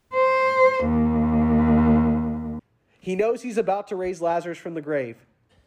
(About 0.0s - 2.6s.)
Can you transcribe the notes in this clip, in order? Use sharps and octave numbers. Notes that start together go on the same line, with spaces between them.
C5
D#2